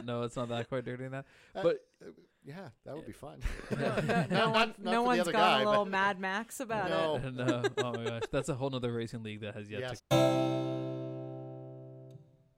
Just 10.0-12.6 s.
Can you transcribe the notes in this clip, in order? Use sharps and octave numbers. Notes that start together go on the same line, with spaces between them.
C3 G3 E4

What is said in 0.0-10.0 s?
No, it's not that quite dirty than that. Uh, But uh, yeah, that would be fun. No, no, Not- no, one, not- not no for the one's other got guy, a but- little Mad Max about No. it. no, oh my gosh, that's a whole other racing league that has yet yes.